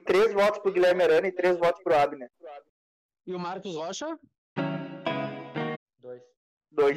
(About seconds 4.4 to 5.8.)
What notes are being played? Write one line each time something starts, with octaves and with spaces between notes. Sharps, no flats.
D#3 F#3 C#4 E4
C#3 G#3 B3 E4
D#3 A#3 D#4 F#4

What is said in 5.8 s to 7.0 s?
Dois. Dois.